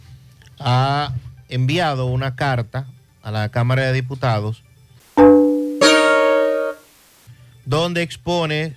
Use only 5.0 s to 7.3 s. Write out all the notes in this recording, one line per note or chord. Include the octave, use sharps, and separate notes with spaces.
D4 B4 G#5
D#4 A#4 C#5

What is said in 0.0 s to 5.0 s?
ha enviado una carta a la Cámara de Diputados